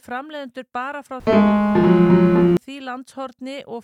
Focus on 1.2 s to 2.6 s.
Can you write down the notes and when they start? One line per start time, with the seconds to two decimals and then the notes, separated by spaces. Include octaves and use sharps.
1.27 A3
1.32 G#3
1.75 F3
1.84 F#3
2.10 F#3
2.35 F3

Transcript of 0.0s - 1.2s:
framleiðendur bara frá